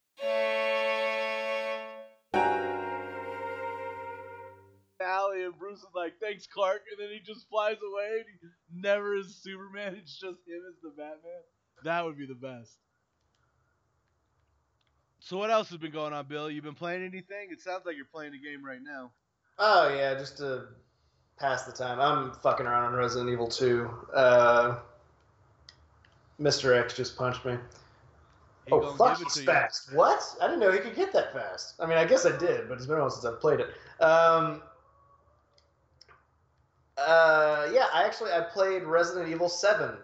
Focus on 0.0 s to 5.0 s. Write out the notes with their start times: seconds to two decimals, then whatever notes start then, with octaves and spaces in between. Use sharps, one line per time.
0.20 A3 C#5
2.34 G2 C#4 F#4 A#4 C5 G5 G#5 A#5